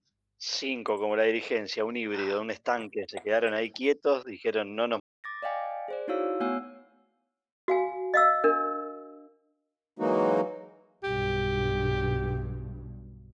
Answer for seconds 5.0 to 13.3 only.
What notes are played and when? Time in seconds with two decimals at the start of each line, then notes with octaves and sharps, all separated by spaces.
5.24 D6 A6 A#6
5.42 D5 D#5 F5 G5 G#5
5.88 G#4 C5 D5
6.08 D#4 E4 F#4 C#5 F5 E6
6.40 A3 B3 C#5 F#5 G#5 E6
7.68 F#4 F5 G#5
8.14 D#5 F5 E6
8.44 D4 A#4
9.99 E3 F#3 G#3 A#3 D#4 F#4
11.04 B1 G2 G4